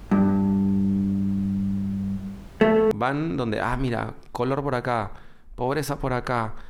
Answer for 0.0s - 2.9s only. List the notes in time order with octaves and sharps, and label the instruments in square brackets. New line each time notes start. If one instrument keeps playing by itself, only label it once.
[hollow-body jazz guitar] G2
A3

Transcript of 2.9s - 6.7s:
Van donde, ah, mira, color por acá, pobreza por acá,